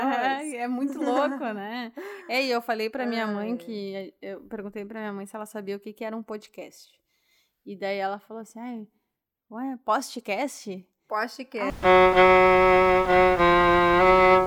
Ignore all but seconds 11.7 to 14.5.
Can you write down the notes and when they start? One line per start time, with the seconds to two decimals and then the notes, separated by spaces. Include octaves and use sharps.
11.83 F#3
12.14 F#3
13.07 F#3
13.37 F3
14.00 F#3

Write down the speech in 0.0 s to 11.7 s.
É, é muito louco, né? É, e eu falei pra minha mãe que. Eu perguntei pra minha mãe se ela sabia o que, que era um podcast. E daí ela falou assim: ai, ué, postcast? Podcast.